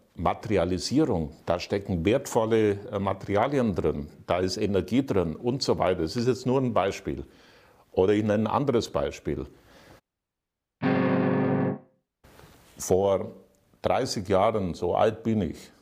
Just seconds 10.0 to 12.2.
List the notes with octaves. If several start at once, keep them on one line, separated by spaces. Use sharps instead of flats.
A2 C#3 F#3 G#3 B3 C4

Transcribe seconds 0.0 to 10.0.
Materialisierung. Da stecken wertvolle äh, Materialien drin, da ist Energie drin und so weiter. Das ist jetzt nur ein Beispiel. Oder ich nenne ein anderes Beispiel.